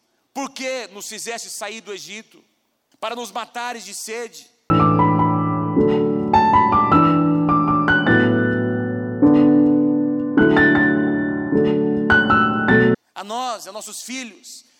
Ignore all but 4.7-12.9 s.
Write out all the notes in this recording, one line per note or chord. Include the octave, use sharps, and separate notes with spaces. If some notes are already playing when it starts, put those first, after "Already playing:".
Already playing: A2 E3 D4 E6
D6
B5
B5
D3 F#3 A3 D4
A5
B5
D6
E3 D4 E6
D6
D6
F#6
A2 F#3 B3 E4 A6
D3 B3 D4
D3 F#3 A3 E4 F#6
A6
A6
D3 F#3 A3 D4
F#6
E6
B2 F#3 A3 A6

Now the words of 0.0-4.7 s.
Por que nos fizeste sair do Egito? Para nos matares de sede,